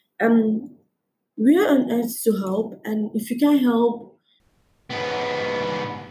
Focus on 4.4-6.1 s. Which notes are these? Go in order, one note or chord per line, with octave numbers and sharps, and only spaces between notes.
G#2 B3